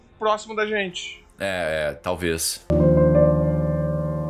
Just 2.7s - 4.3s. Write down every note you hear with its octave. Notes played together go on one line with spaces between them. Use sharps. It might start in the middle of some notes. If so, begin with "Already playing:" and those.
Already playing: D#2 D3 F3 D5
C5
C5
D5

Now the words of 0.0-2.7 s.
próximo da gente. É, é talvez.